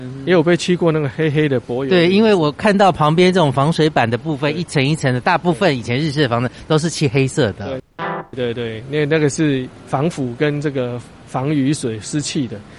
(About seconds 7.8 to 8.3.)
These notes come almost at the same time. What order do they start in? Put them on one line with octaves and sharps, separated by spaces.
E3 G3 F3